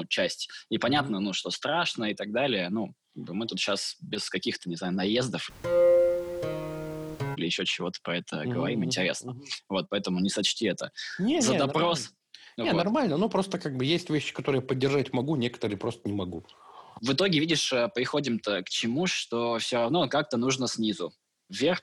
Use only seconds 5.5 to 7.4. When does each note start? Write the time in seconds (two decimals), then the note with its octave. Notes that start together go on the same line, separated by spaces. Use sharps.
5.64 F3
6.42 D#3
7.20 C#3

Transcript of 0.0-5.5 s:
часть. И понятно, ну, что страшно и так далее, ну, мы тут сейчас без каких-то, не знаю, наездов